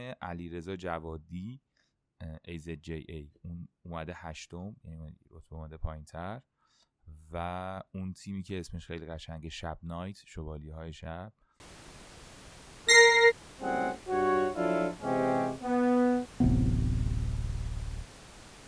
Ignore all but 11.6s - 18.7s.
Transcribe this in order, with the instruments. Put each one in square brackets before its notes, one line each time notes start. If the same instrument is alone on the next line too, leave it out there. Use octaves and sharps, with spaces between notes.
[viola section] A#4 [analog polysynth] A#6 C7
[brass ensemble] F#1 A2 G3 C4 G#4 F#5
G2 F#4 C#5
F3 F#3 D4 E4 F4 A4
C3 E3 G#3 C4 C#4 G4
B3
[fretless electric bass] D1 A1 C3 B3